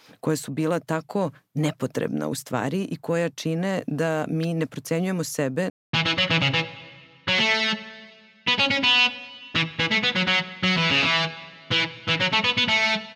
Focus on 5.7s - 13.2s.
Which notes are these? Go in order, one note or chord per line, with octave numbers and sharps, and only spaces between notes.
E3
E3
F#3
E3
C#3
E3
F#3
A3
B3
C#4
C#4
B3
E3
E3
A3
B3
F#3
F#3
F#3
E3
C#3
E3
E3
E3
F#3
A3
B3
B3
A3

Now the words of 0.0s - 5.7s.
koja su bila tako nepotrebna u stvari i koja čine da mi ne procenjujemo sebe